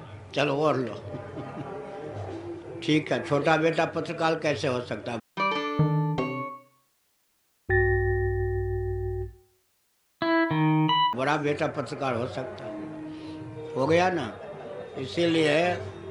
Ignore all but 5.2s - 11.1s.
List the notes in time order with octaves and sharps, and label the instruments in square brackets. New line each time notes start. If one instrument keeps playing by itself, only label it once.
[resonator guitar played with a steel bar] G3 D5
D4 A4
[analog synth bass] D#3
[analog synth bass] C3 [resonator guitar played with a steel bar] C#5
[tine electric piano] A#1 G2 F#4 G5 A6 A#6
[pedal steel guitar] E4
D#3
B5